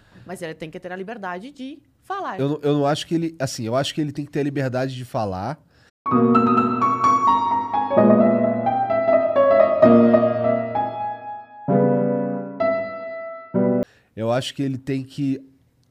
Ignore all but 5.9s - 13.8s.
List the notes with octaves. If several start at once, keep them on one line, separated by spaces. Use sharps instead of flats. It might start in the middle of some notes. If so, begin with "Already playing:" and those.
C#6
B2 A#3 D#6
E6
D#6
E6
C#6
C#6
A#5
A#5
G#5
C#5
A#2 G#3 B3 D#5
D#5
E5
E5
G5
E5
E5
D#5
C#5
E5
D#5
A#2 A#3 D#5
D#5
E5
G#5
C#3 G3 B3
E5
B2 G3 B3